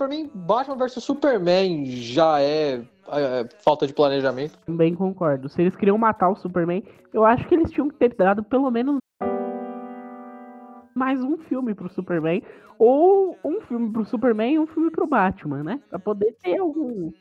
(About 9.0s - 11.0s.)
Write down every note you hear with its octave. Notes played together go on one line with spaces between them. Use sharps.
G3 A#3 B3 G4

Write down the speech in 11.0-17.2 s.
mais um filme pro Superman. Ou um filme pro Superman e um filme pro Batman, né? Pra poder ter algum.